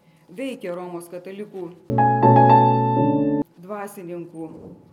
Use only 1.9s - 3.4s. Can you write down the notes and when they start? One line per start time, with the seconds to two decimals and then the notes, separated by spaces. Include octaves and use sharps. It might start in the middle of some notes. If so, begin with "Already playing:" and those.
Already playing: B2 A3 C#4
1.98 G#5
2.22 B2 A3 C#4 A5
2.36 G#5
2.49 A5
2.96 D3 A3 C#4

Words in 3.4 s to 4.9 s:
dvasininkų